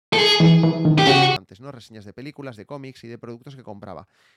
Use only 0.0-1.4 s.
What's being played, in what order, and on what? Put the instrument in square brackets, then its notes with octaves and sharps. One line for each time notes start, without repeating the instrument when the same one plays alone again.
[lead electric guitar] A4
G#4
[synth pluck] E3
E3
D#3
[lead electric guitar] G4
[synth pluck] C#3 [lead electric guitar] F#4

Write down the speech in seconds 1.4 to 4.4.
antes, ¿no? Reseñas de películas, de cómics y de productos que compraba.